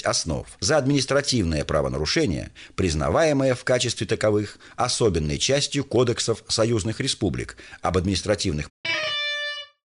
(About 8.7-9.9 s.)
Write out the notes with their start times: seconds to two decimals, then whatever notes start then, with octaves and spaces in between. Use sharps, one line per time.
8.85 E4
8.95 D#5
9.04 D5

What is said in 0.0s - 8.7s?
основ. За административное правонарушение, признаваемое в качестве таковых особенной частью кодексов союзных республик об административных